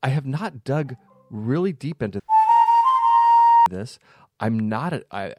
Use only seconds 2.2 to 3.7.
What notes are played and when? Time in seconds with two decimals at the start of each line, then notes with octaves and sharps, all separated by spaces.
2.30 A5
2.48 A#5
2.67 A#5
2.84 C6
3.02 A#5